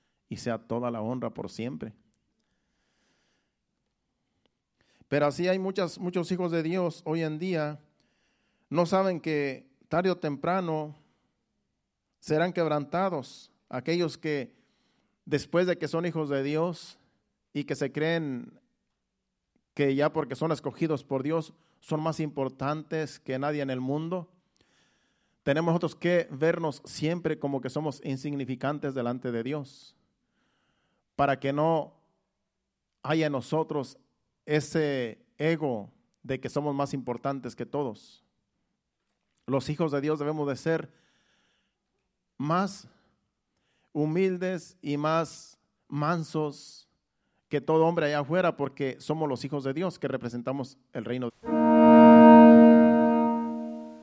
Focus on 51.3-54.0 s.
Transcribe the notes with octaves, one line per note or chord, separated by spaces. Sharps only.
A#3 D#4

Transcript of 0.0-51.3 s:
y sea toda la honra por siempre. Pero así hay muchos hijos de Dios hoy en día, no saben que tarde o temprano serán quebrantados aquellos que después de que son hijos de Dios y que se creen que ya porque son escogidos por Dios son más importantes que nadie en el mundo. Tenemos nosotros que vernos siempre como que somos insignificantes delante de Dios, para que no haya en nosotros ese ego de que somos más importantes que todos. Los hijos de Dios debemos de ser más humildes y más mansos que todo hombre allá afuera porque somos los hijos de Dios que representamos el reino